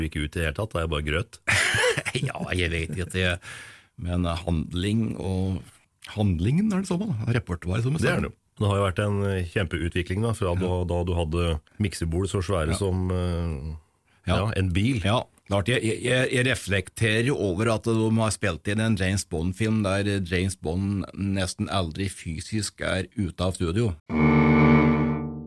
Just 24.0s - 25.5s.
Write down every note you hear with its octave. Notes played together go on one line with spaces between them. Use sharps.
D#2 D3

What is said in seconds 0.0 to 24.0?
du ikke ut i det hele tatt. Det er bare grøt. ja, jeg vet ikke. Men handling og Handlingen er det samme. Repertoaret er det er det jo. Det har jo vært en kjempeutvikling da, fra da, da du hadde miksebord så svære ja. som uh, ja. ja. en bil. Ja. Jeg, jeg, jeg, reflekterer jo over at de har spilt inn en James Bond-film der James Bond nesten aldri fysisk er ute av studio.